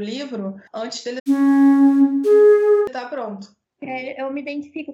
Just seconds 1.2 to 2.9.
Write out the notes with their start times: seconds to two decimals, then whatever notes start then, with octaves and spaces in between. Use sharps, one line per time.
1.27 C#4
2.24 G#4